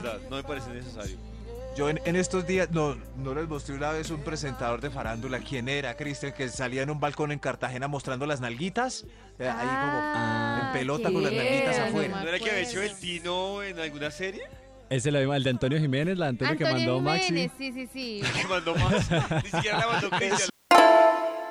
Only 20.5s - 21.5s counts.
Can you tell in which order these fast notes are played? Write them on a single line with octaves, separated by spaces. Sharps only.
F4 A4 E4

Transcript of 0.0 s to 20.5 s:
la verdad. No me parece necesario. Yo en, en estos días, no, no les mostré una vez un presentador de farándula. ¿Quién era, Cristian? Que salía en un balcón en Cartagena mostrando las nalguitas. Eh, ahí Ah, como en pelota con las nalguitas afuera. ¿No era que había hecho el Tino en alguna serie? Ese es el de Antonio Jiménez, la Antonio, que mandó Jiménez, Maxi. sí, sí, sí. Que mandó Max. Ni siquiera la mandó Cristian,